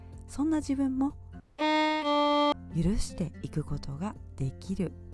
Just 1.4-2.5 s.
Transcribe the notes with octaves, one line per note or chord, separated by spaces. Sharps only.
D#4
D4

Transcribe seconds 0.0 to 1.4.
そんな自分も